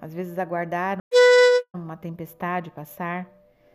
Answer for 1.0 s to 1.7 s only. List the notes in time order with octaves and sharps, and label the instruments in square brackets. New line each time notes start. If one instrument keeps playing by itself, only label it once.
[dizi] B4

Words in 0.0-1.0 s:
às vezes, aguardar